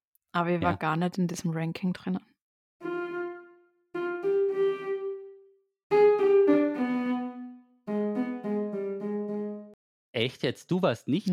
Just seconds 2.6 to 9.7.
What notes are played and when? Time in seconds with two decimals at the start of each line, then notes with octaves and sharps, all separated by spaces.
2.82 F4
3.95 F4
4.23 G4
4.51 G4
5.91 G#4
6.19 G4
6.47 D4
6.76 B3
7.88 G#3
8.16 B3
8.44 G#3
8.73 G3
9.01 G#3
9.29 G#3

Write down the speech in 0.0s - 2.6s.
aber ich war ja. gar nicht in diesem Ranking drinnen.